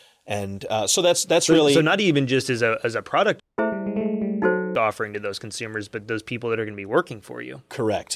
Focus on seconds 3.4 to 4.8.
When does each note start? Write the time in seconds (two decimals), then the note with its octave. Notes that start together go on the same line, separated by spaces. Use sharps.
3.58 A3 E4 G#4 C5 E5
3.72 G3
3.87 G#3
3.96 A3
4.01 G#3
4.22 G3
4.42 F#3 D#4 F#4 A4 C5